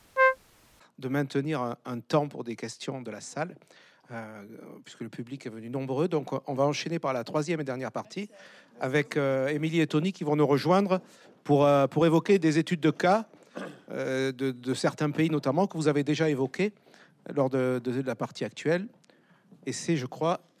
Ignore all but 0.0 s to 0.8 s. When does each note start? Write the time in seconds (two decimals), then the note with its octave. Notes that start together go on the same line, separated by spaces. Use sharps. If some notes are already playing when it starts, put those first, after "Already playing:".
0.18 C5